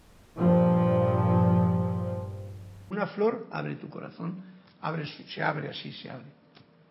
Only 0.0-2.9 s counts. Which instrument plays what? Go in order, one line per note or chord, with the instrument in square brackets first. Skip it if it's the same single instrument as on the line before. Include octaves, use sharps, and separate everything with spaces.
[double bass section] G2 A#2 F3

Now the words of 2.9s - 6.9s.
una flor abre tu corazón, abre, se abre así, se abre.